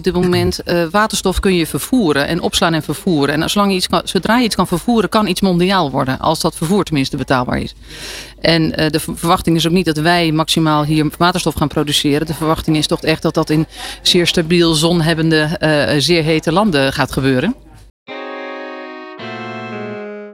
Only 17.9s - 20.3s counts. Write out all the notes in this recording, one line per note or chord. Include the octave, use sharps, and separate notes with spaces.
C4 D#4 F#4 G#4 C#5
A#2 A3 F4 F#4 C5 E5
G#3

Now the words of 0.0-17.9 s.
dit moment. Uh, waterstof kun je vervoeren en opslaan en vervoeren. En zolang je iets kan, zodra je iets kan vervoeren, kan iets mondiaal worden. Als dat vervoer tenminste betaalbaar is. En uh, de verwachting is ook niet dat wij maximaal hier waterstof gaan produceren. De verwachting is toch echt dat dat in zeer stabiel zonhebbende, uh, zeer hete landen gaat gebeuren.